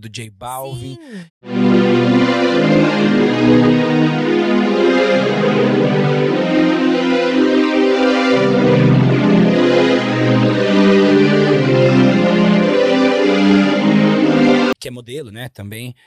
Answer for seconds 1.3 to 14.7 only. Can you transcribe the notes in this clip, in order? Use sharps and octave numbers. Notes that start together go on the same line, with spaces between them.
B2 G3 B3 F4
C4 F4 B4 D5
D#3 G#3 D4 F4 C5
B2 B3 D#4 G#4
D#3 B3 D#4
G#3 B3 F4
G3 C4 F4 G#4 C5
C3 D#3 G#3 B3
D3 G3 B3
F3 C4 D#4
C4 F4 B4
C4 D#4 G4
C4 G4 B4 D5 F5
C3 D#3 G3 B3
C3 F3 G#3 D4
C4 F4 G#4 B4 D#5
B2 G#3 C4 D#4
G3 D4 G4 B4 D#5
D3 G#3 D4 G4 D5
C3 G3 C4 F4 C5
F3 G#3 D4 F4
C4 G4 B4 D5
G3 D4 G#4 D5 F5
D#3 G#3 C4 D#4
B3 D4 G4 C5 F5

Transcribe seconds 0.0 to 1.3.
do J Balvin Sim.